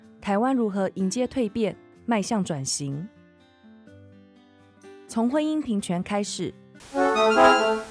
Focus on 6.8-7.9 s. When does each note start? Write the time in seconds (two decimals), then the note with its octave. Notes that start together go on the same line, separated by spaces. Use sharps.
6.94 C#4 F#4 A4
7.15 A3 D#6
7.30 F6
7.36 C4 E4 G#4
7.43 F6
7.58 A3